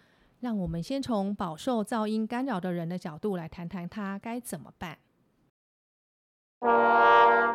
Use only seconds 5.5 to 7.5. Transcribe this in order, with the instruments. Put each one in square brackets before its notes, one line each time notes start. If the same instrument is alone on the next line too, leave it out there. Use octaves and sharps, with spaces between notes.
[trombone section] G2 A#2 A#3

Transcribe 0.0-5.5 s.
让我们先从饱受噪音干扰的人的角度来谈谈他该怎么办。